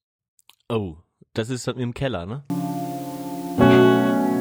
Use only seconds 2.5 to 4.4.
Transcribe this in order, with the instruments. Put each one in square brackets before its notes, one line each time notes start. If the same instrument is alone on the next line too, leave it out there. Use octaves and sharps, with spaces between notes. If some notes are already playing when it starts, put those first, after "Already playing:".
Already playing: [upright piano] C#3 F3 D4
[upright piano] B2 F#3 A3 C#4 [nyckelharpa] F#4